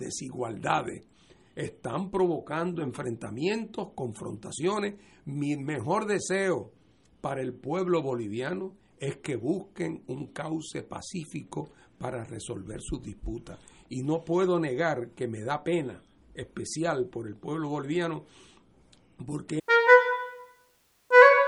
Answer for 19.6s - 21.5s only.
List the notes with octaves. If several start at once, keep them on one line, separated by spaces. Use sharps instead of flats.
A#4
B4
B4
C#5